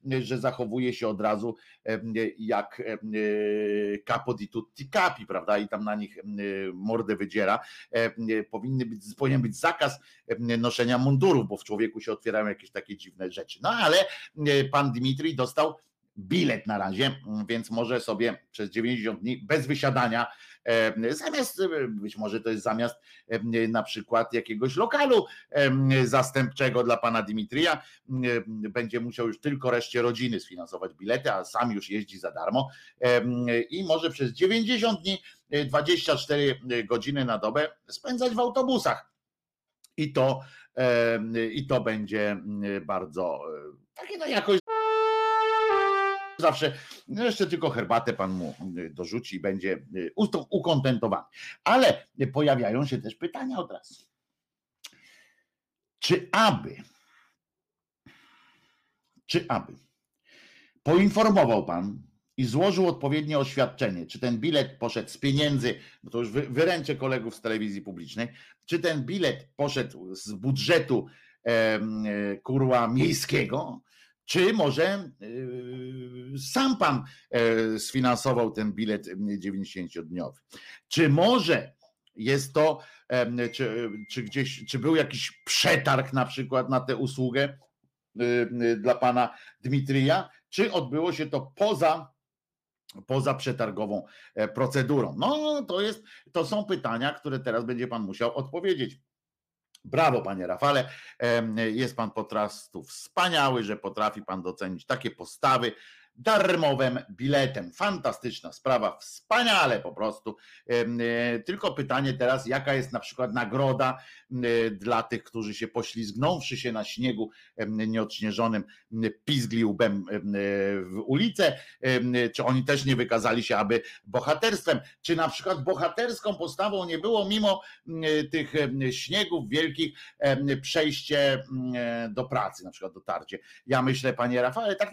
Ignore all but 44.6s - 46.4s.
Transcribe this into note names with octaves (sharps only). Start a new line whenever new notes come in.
A4
G4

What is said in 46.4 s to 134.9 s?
zawsze, no jeszcze tylko herbatę pan mu y, dorzuci i będzie y, ukontentowany. Ale pojawiają się też pytania od razu. Czy aby, czy aby poinformował pan i złożył odpowiednie oświadczenie, czy ten bilet poszedł z pieniędzy, bo to już wyręczę kolegów z telewizji publicznej, czy ten bilet poszedł z budżetu e, kurła miejskiego, czy może y, sam pan e, sfinansował ten bilet 90-dniowy? Czy może jest to, czy, czy gdzieś, czy był jakiś przetarg na przykład na tę usługę dla pana Dmitrija, czy odbyło się to poza poza przetargową e, procedurą? No, to jest, to są pytania, które teraz będzie pan musiał odpowiedzieć. Brawo, panie Rafale. Jest pan po wspaniały, że potrafi pan docenić takie postawy darmowym biletem. Fantastyczna sprawa, wspaniale po prostu. E, tylko pytanie teraz, jaka jest na przykład nagroda dla tych, którzy się poślizgnąwszy się na śniegu nieodśnieżonym, pizgli łbem w ulicę, czy oni też nie wykazali się aby bohaterstwem, czy na przykład bohaterską postawą nie było mimo tych śniegów wielkich przejście do pracy, na przykład dotarcie. Ja myślę, panie Rafale, tak